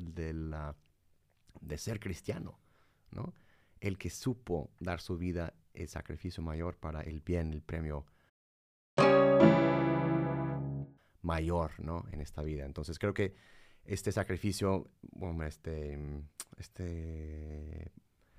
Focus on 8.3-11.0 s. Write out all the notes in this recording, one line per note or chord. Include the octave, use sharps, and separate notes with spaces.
C#2 G3 C#4 C#5 D#6
E3 F3 E4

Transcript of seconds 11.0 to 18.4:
mayor, ¿no? En esta vida. Entonces creo que este sacrificio, bueno, este, este